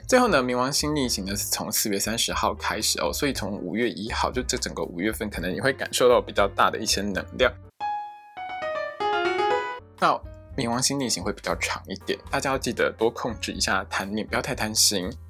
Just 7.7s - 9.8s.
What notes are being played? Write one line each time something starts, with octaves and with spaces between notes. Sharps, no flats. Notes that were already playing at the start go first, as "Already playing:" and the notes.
G#5
F#5
F#5
D#5
D5
G#4
F4
F#4
G#4
B4